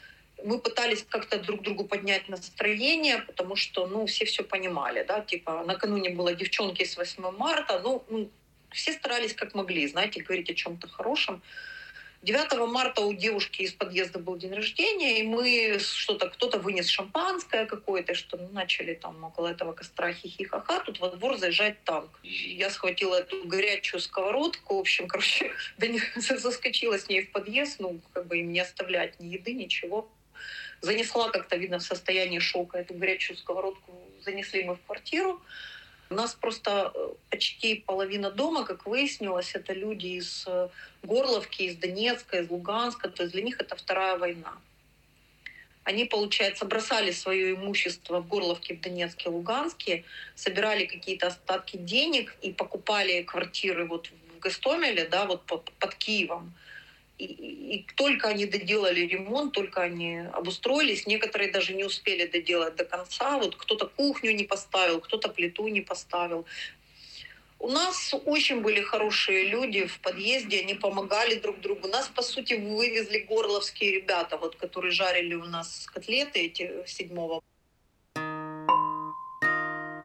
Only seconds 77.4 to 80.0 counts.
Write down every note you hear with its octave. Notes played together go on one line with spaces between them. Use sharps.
D#3
B5 C6
D#3 F4 A#6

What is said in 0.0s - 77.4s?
мы пытались как-то друг другу поднять настроение, потому что, ну, все все понимали, да, типа, накануне было девчонки с 8 марта, ну, ну все старались как могли, знаете, говорить о чем-то хорошем. 9 марта у девушки из подъезда был день рождения, и мы что-то, кто-то вынес шампанское какое-то, что начали там около этого костра хихихаха, тут во двор заезжать танк. Я схватила эту горячую сковородку, в общем, короче, заскочила с ней в подъезд, ну, как бы им не оставлять ни еды, ничего. Занесла как-то, видно, в состоянии шока эту горячую сковородку, занесли мы в квартиру. У нас просто э, почти половина дома, как выяснилось, это люди из э, Горловки, из Донецка, из Луганска. То есть для них это вторая война. Они, получается, бросали свое имущество в Горловке, в Донецке, Луганске, собирали какие-то остатки денег и покупали квартиры вот в Гастомеле, да, вот под, под Киевом и, и только они доделали ремонт, только они обустроились, некоторые даже не успели доделать до конца. Вот кто-то кухню не поставил, кто-то плиту не поставил. У нас очень были хорошие люди в подъезде, они помогали друг другу. Нас, по сути, вывезли горловские ребята, вот, которые жарили у нас котлеты эти 7